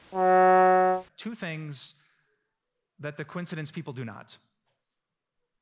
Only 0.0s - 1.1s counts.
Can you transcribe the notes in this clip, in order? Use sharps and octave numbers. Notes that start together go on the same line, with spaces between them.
F#3